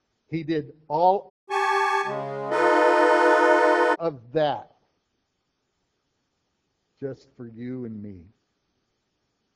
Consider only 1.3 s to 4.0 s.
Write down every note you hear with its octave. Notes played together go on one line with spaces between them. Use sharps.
G4 G#5 A5 C#6
C#3 G#3
D#4 F4 A4 B4 D#5